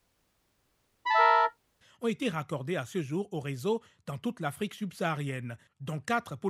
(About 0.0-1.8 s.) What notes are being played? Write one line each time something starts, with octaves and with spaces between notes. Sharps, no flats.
A#4 E5 A5 B5